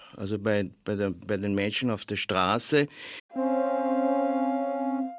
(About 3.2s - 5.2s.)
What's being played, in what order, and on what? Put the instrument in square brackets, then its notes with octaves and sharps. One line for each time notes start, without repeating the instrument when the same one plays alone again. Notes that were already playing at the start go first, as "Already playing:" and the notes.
[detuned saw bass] C4 [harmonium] C#4 [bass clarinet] C5 [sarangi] F5